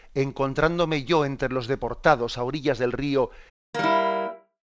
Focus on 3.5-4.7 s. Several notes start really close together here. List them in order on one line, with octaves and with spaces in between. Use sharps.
A#3 G3 E4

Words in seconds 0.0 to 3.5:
encontrándome yo entre los deportados a orillas del río